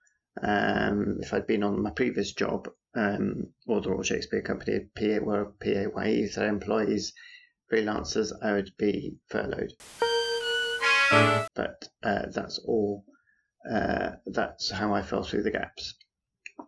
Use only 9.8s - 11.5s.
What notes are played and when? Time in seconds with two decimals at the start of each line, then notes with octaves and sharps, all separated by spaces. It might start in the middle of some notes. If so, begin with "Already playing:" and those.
10.02 A#4 G6
10.43 F#6
10.81 C#4 C6
11.11 A2 G#3 A3 D4 E5 E6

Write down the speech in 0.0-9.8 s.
Um, if I'd been on my previous job, um, or the Royal Shakespeare Company, PA were PAYE, so employees, freelancers, I would be furloughed.